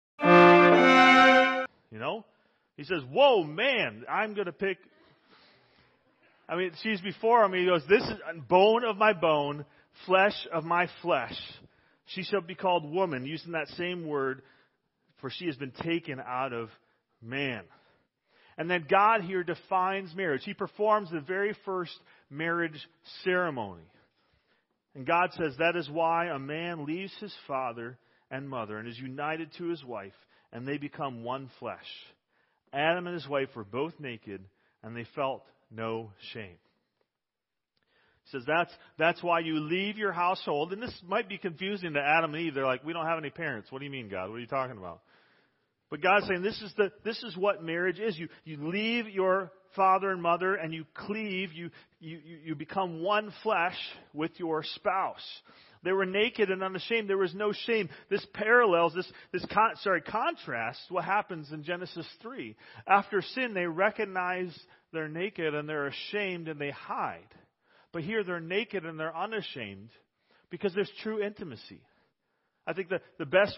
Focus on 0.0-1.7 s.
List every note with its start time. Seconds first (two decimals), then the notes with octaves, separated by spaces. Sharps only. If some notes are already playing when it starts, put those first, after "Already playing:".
0.22 F3 D4
0.76 C4 F#5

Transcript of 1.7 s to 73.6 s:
you know? He says, Whoa, man, I'm going to pick I mean, she's before him. He goes, This is bone of my bone, flesh of my flesh. She shall be called woman, using that same word, for she has been taken out of man. And then God here defines marriage. He performs the very first marriage ceremony. And God says that is why a man leaves his father and mother and is united to his wife, and they become one flesh. Adam and his wife were both naked, and they felt no shame. Says that's, that's why you leave your household. And this might be confusing to Adam and Eve. They're like, we don't have any parents. What do you mean, God? What are you talking about? But God's saying this is the, this is what marriage is. You, you leave your father and mother and you cleave, you, you, you become one flesh with your spouse. They were naked and unashamed. There was no shame. This parallels, this, this con, sorry, contrasts what happens in Genesis 3. After sin, they recognize they're naked and they're ashamed and they hide. But here they're naked and they're unashamed because there's true intimacy. I think the, the best